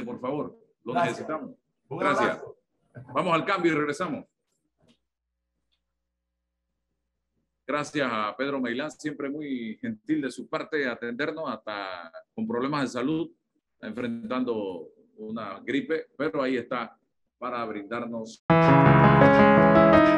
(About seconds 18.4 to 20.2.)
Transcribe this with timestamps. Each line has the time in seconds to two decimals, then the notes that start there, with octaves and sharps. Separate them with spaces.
18.50 E3
18.68 C#3
18.85 C#2
19.04 G#3
19.21 C#4
19.39 G#3
19.57 E3
19.75 E4
19.93 D#4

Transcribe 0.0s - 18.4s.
por favor. Lo Gracias. necesitamos. Un Gracias. abrazo. Vamos al cambio y regresamos. Gracias a Pedro Meilán, siempre muy gentil de su parte atendernos hasta con problemas de salud, enfrentando una gripe, pero ahí está para brindarnos